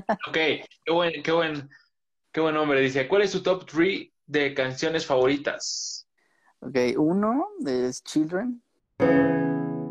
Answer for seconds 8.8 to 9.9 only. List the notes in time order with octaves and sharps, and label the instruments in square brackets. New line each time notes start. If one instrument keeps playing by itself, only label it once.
[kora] C#3 E3 B3 E4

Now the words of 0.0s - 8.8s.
ok, qué buen, qué buen, qué buen nombre. Dice, ¿cuál es tu top 3 de canciones favoritas? Ok, uno es Children